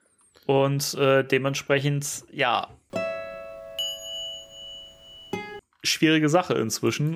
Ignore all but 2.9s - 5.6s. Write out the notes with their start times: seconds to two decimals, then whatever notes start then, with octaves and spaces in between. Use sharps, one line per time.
2.93 C#5 E5
3.79 F#7
5.33 G#4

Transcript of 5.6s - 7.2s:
schwierige Sache inzwischen.